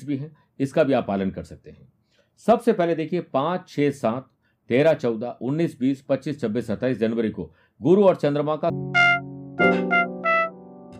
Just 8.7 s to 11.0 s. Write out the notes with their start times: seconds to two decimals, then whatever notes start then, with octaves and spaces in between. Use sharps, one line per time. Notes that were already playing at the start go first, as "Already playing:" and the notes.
Already playing: C#3 F#3 C#4
8.95 F5
9.59 F#3 B3 D4 G4 C5 F5
9.92 F5
10.25 E5